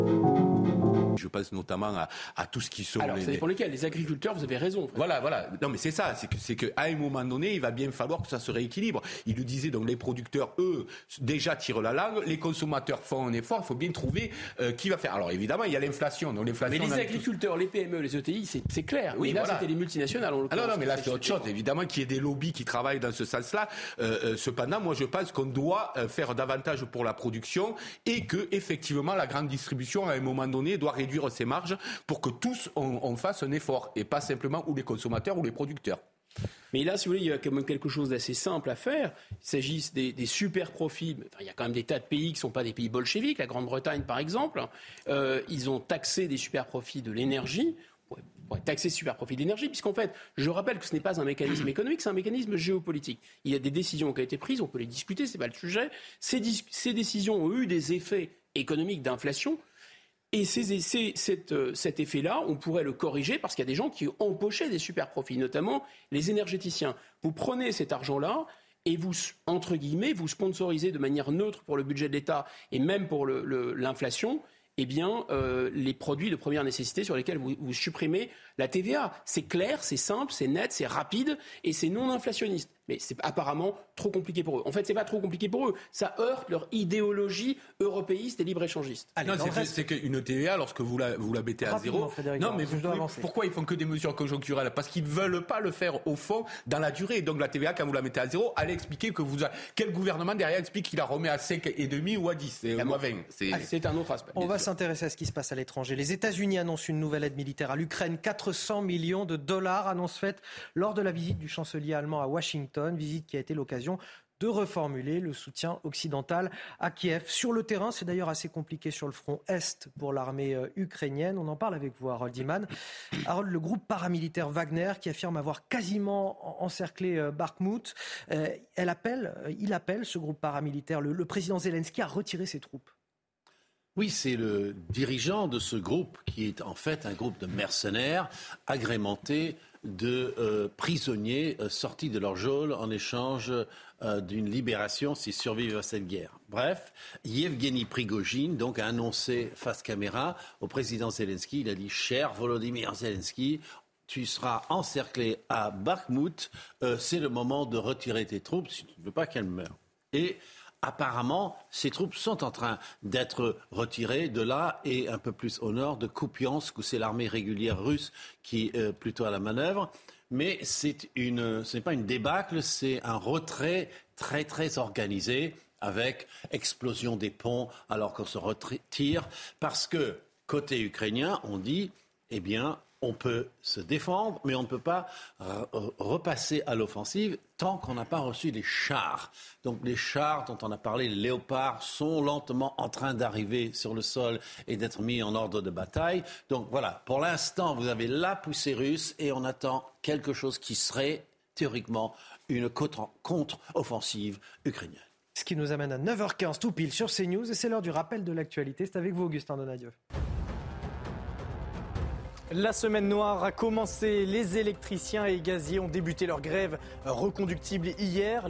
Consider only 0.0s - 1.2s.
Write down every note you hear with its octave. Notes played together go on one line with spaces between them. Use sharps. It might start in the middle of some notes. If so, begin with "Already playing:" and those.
Already playing: A2 F3 G#4 A#4
E3
C#3 F#4 G#4
F#3
A2
F3
A2 F4 G4
F3